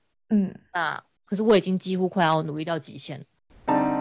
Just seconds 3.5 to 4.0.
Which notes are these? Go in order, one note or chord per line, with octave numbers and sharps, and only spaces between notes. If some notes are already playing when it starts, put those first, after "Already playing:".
D3 G3 C4 D#4 A5